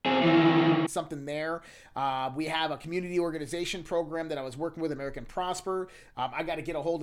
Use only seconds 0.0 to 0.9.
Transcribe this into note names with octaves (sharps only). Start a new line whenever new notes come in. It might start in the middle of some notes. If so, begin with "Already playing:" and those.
C4 G#4
D#3 E3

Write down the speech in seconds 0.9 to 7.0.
something there. Uh, we have a community organization program that I was working with American Prosper. Um, I got to get a hold